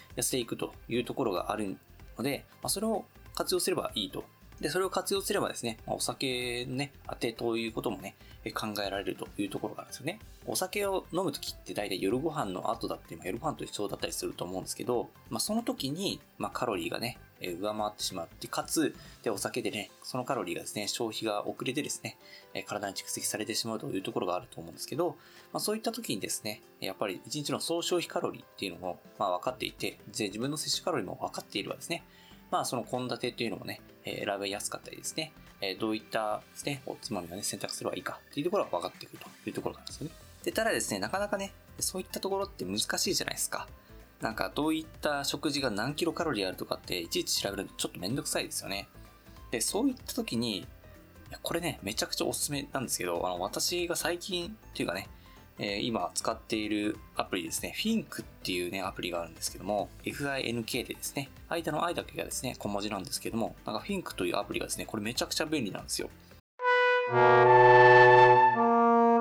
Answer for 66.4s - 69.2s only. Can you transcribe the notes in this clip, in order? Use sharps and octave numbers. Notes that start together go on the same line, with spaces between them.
B4
B2 A#3
A5
A#3